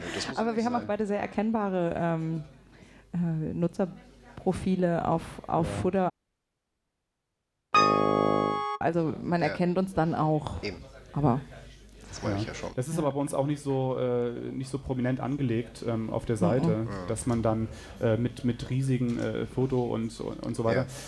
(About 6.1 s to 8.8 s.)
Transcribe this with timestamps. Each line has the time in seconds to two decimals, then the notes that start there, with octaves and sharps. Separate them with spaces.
7.74 G#1 G#4 C#6 D#6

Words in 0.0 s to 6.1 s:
Das muss aber wir haben auch sein. beide sehr erkennbare ähm, äh, Nutzerprofile auf, auf Futter.